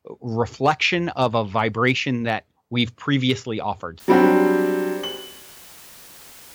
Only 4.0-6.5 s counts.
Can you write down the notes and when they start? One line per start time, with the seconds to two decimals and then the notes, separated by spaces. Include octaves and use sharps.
4.08 F#3 G3 C4 D4 F#4 G4
5.03 F#7